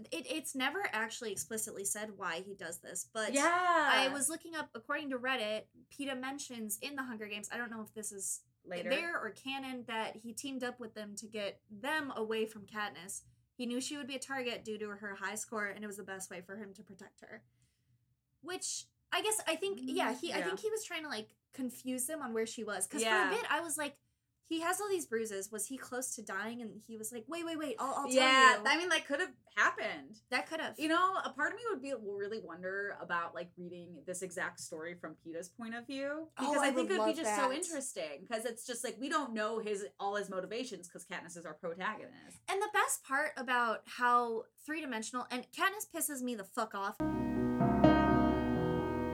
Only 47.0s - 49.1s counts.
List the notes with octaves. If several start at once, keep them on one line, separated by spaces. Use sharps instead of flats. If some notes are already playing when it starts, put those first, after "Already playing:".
Already playing: C#2 D#4
B2
B2
C#2
C#2 D#4
B2
B2
E2
E3